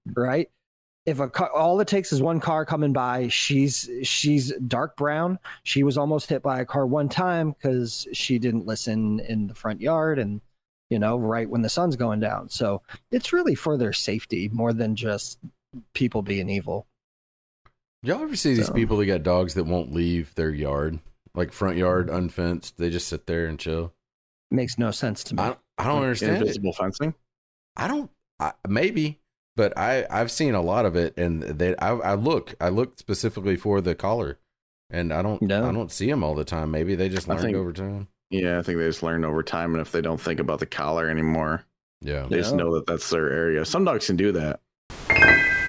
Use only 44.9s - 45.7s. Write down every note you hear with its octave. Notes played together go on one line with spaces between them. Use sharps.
C7
D#7
G6
B6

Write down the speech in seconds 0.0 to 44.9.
Right. If a car, all it takes is one car coming by, she's she's dark brown. She was almost hit by a car one time because she didn't listen in the front yard and you know, right when the sun's going down. So it's really for their safety more than just people being evil. Y'all ever see these people that got dogs that won't leave their yard, like front yard mm-hmm. unfenced? They just sit there and chill. makes no sense to me. I, I don't understand it. Fencing. I don't. I, maybe, but I I've seen a lot of it, and they I, I look I look specifically for the collar, and I don't No. I don't see them all the time. Maybe they just learned think- over time. Yeah, I think they just learn over time, and if they don't think about the collar anymore, Yeah, they just know that that's their area. Some dogs can do that.